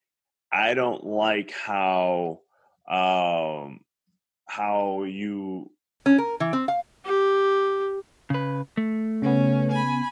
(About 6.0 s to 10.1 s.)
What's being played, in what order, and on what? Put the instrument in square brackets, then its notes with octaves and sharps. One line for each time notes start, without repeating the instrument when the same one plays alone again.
[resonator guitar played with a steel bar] C#4
A#4
E3
C4
F5
[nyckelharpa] G4
[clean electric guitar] C#3 B4
A3
[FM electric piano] C#3 B3 [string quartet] C#4
[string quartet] G#5 B5